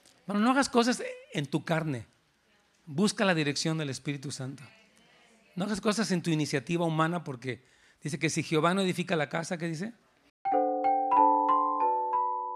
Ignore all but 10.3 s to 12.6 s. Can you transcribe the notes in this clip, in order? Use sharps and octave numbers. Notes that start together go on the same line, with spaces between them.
G5
D4 A4 C5 F#5
G5
B5
D4 A4 C5 A5
C6
F#4 B4 D5 A5
B5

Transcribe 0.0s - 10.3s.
Bueno, no hagas cosas en tu carne. Busca la dirección del Espíritu Santo. No hagas cosas en tu iniciativa humana porque dice que si Jehová no edifica la casa, ¿qué dice?